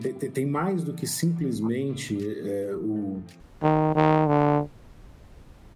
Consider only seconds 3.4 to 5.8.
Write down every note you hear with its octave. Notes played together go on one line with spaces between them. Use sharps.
D#3
D#3
D3